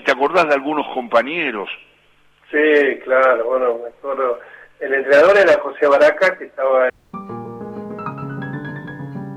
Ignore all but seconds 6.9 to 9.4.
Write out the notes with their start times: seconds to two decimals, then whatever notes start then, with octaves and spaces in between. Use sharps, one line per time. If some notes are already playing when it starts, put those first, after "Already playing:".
7.13 G3 D6
7.29 A#2
7.45 A#2
7.61 G#3
7.76 G#3
7.90 G#3
7.99 E6
8.06 C#3 D#6
8.18 E6
8.22 C#3
8.30 F#6
8.37 G3 G#6
8.53 D3 A6
8.65 G#6
8.69 D3
8.76 A6
8.84 D3 G#6
8.99 C#3
9.15 G3